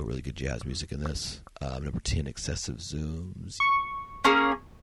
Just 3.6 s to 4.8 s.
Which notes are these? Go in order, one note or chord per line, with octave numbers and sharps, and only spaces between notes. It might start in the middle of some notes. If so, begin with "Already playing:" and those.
Already playing: C#6
A#3 C#4 G#4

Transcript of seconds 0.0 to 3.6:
Really good jazz music in this. Um, number ten, excessive zooms.